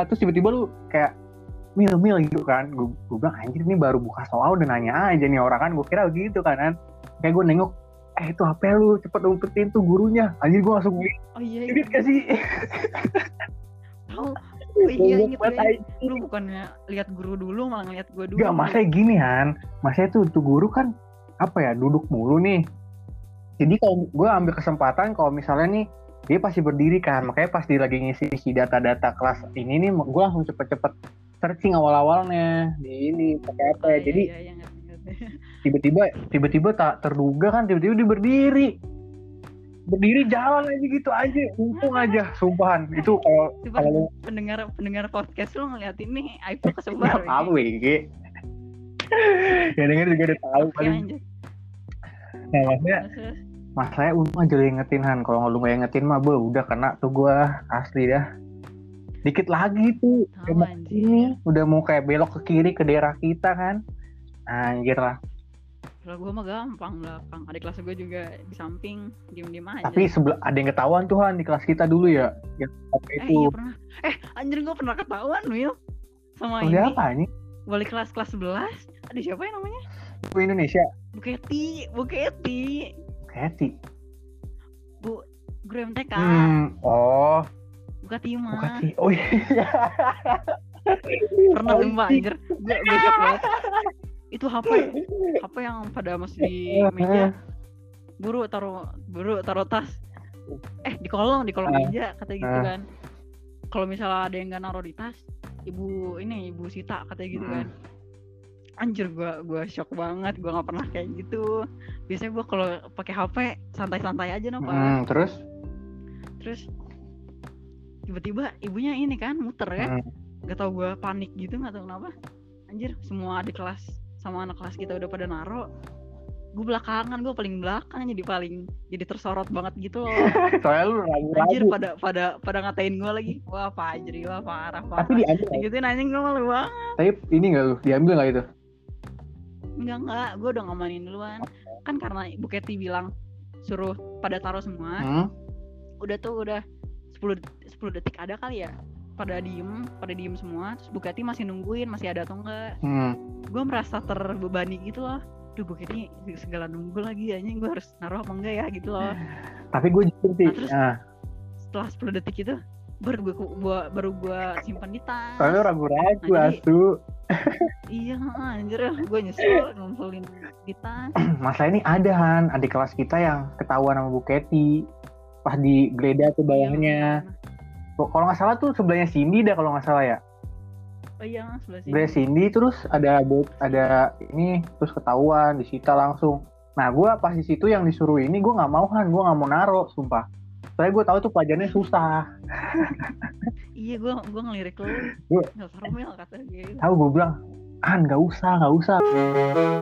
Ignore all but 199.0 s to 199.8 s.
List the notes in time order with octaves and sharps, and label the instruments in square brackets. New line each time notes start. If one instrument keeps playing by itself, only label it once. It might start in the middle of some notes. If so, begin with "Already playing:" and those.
Already playing: [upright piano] G#4
[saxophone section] C#3
C#3
E3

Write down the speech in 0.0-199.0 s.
Terus tiba-tiba lu kayak mil mil gitu kan. Gue gue bilang anjir ini baru buka soal udah nanya aja nih orang kan. Gue kira gitu kan kan. Kayak gue nengok eh itu HP lu cepet umpetin tuh gurunya. Anjir gue langsung ngeliat oh iya inget gak sih? Tahu oh iya gue anjing. lu bukannya lihat guru dulu malah ngeliat gue dulu. Enggak, masanya gini Han. Masanya tuh tuh guru kan apa ya duduk mulu nih jadi kalau gue ambil kesempatan kalau misalnya nih dia pasti berdiri kan. Makanya pas dia lagi ngisi isi data-data kelas ini nih gue langsung cepet-cepet searching awal-awalnya. Di ini pakai apa Oh, ya iya, jadi iya, iya, tiba-tiba tiba-tiba tak terduga kan tiba-tiba dia berdiri. Berdiri jalan aja gitu aja untung aja sumpahan. Itu kalau kalau pendengar pendengar podcast lu ngeliat ini iPhone kesebar tahu WG ya denger juga udah tahu paling nah maksudnya terus. Masalahnya untung aja lu ingetin Han. Kalau lu nggak ingetin mah, be, udah kena tuh gua asli dah. Dikit lagi tuh, anjir. ini udah mau kayak belok ke kiri ke daerah kita kan. Anjir lah. Kalau gue mah gampang belakang. Adik kelas gue juga di samping diem-diem aja. Tapi sebelah ada yang ketahuan tuh Han di kelas kita dulu ya. Yang apa eh itu? iya pernah. Eh anjir gue pernah ketahuan Will sama Oh, ini siapa ini? Wali kelas kelas 11 Ada siapa ya namanya? Bu Indonesia. Buketi, Buketi, Keti. guru MTK, Hmm. Oh, Bukati mah. Bukati. Oh iya. Pernah sumpah anjir. Gue gue shock banget. Itu HP, HP yang pada masih di meja. Buru taruh, buru taruh tas. Eh di kolong, di kolong Ah. meja katanya gitu kan. Kalau misalnya ada yang nggak naruh di tas, ibu ini ibu Sita katanya gitu kan. Anjir gua gua shock banget, gua nggak pernah kayak gitu. Biasanya gua kalau pakai HP santai-santai aja no, Pak. Hmm, terus? Terus tiba-tiba ibunya ini kan muter ya. Hmm. Gak tau gua panik gitu nggak tahu kenapa. Anjir, semua adik kelas sama anak kelas kita udah pada naro. Gue belakangan, gue paling belakang jadi paling jadi tersorot banget gitu loh. Soalnya lu Anjir ragu-ragu. pada pada pada ngatain gue lagi. Wah, Anjir, wah parah, parah. Tapi diambil. Gitu anjing gue malu banget. Tapi ini nggak lu? Diambil nggak itu? Enggak enggak, gue udah ngamanin duluan. Kan karena Ibu Keti bilang suruh pada taruh semua. Hmm? Udah tuh udah 10 10 detik ada kali ya. Pada diem, pada diem semua. Terus Bu Keti masih nungguin masih ada atau enggak. Hmm. Gue merasa terbebani gitu loh. Duh Bu Keti segala nunggu lagi anjing gue harus naruh apa enggak ya gitu loh. Tapi gue jujur sih. Nah, terus- Nah, Setelah 10 detik itu baru gue gua, baru gue simpan di tas. soalnya ragu-ragu Nah, asu. Iya anjir gue nyesel ngumpulin di tas. Masalah ini ada Han, adik kelas kita yang ketahuan sama Bu Keti pas digeledah tuh. Iya, Kok- Kalau nggak salah tuh sebelahnya Cindy dah kalau nggak salah ya. Oh iya sebelah sini. Sebelah Cindy terus ada ada ini terus ketahuan disita langsung. nah gue pas di situ yang disuruh ini gue nggak mau kan gue nggak mau naro sumpah. Soalnya gue tahu tuh pelajarannya susah. Iya gue gue ngelirik lu. Nggak formel kata dia. Gitu. tahu gue bilang kan nggak usah nggak usah.